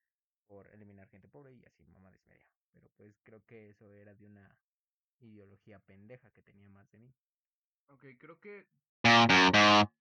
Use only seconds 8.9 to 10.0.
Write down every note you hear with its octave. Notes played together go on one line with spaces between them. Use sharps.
A#2
F#2
G#2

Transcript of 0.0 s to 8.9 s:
por eliminar gente pobre y así mamá media. Pero pues creo que eso era de una ideología pendeja que tenía más de mí. Ok, creo que